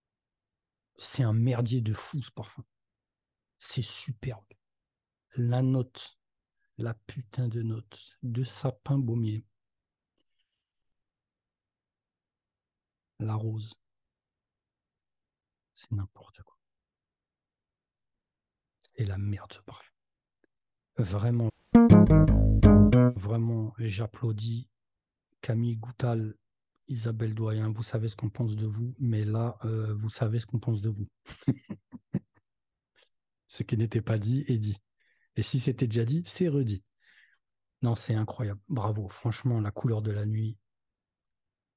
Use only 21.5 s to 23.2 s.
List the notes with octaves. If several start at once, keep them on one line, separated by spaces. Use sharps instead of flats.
A#3
G#2 F3 G#3
G1 D#3
G#1
G#1 G2 G#3
B2